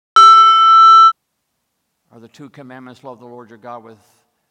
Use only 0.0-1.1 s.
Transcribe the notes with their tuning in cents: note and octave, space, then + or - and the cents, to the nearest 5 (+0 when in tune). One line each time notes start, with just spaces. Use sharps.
E6 +15